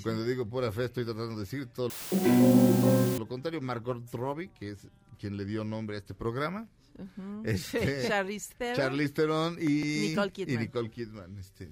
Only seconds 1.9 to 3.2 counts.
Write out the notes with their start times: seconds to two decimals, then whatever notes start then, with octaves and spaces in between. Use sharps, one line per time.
2.12 F#3
2.25 B2
2.40 C4
2.54 C4
2.68 B2
2.83 C4